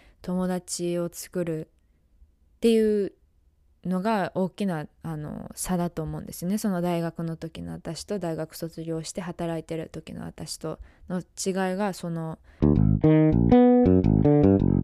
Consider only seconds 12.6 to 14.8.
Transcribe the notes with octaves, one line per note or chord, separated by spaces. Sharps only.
D2
G#1
D#3
A#1
B3
F#2
G#1
D3
G2
F#1